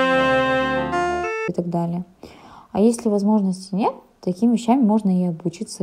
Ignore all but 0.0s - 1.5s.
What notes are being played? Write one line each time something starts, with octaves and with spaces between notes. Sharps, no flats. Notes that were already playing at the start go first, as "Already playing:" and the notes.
Already playing: F3 C4
D2
C3
D2
D2
F3
D2 F4
D2
A4